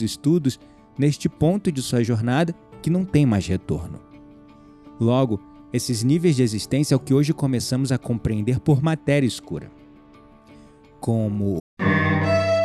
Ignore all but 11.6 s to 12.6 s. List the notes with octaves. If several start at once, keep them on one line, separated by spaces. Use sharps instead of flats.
G2 D#3
E5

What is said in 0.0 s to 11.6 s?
estudos neste ponto de sua jornada que não tem mais retorno. Logo, esses níveis de existência é o que hoje começamos a compreender por matéria escura. Como